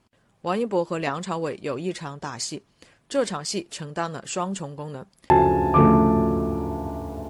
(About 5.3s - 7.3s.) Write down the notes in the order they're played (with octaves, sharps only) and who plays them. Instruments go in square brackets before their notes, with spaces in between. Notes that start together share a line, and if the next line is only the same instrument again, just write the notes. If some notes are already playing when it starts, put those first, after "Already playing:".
Already playing: [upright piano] D2 C#3 F3 A3 G#5 A5
D2 C#3 F3 A3 D6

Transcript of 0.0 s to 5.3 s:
王一博和梁朝伟有一场打戏，这场戏承担了双重功能，